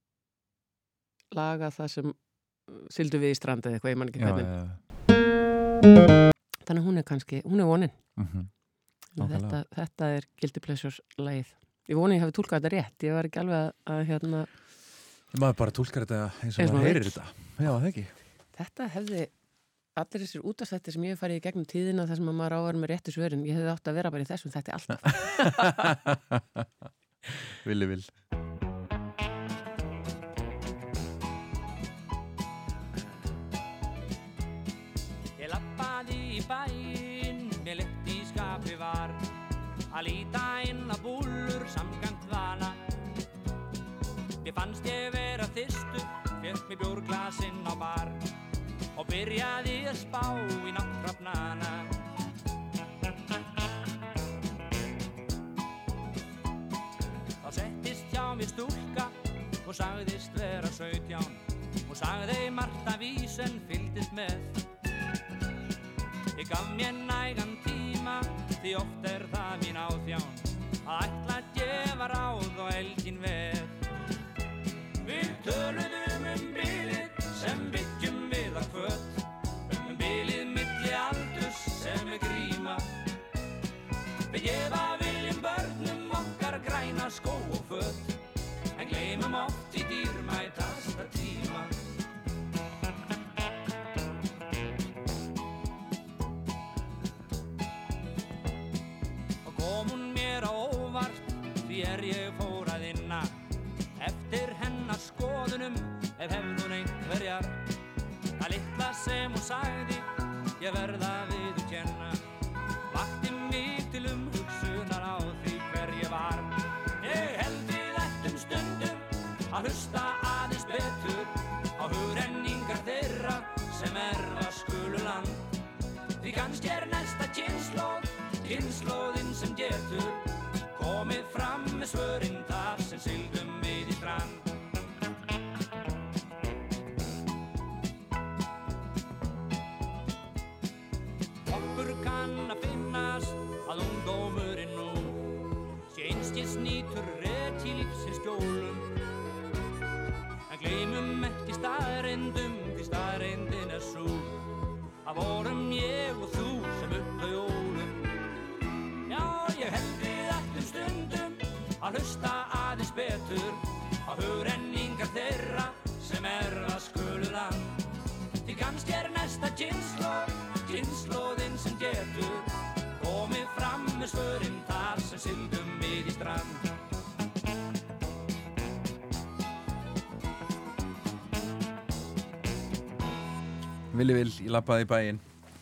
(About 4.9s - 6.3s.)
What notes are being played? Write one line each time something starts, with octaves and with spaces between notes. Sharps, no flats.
A#3
G#3
F3
D#3